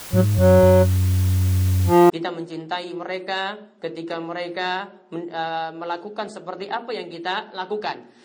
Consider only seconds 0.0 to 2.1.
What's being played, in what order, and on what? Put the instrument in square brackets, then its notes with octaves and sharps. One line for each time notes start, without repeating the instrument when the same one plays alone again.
[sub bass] G#2 [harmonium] F#3
[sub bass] F#2 [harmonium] F#3
[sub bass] F#2
[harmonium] F3